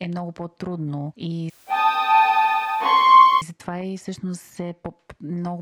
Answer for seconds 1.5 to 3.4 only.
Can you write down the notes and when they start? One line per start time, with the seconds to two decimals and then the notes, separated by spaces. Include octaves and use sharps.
1.68 G5 A5 D#6
2.82 C6 C#6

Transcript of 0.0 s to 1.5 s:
е много по-трудно. И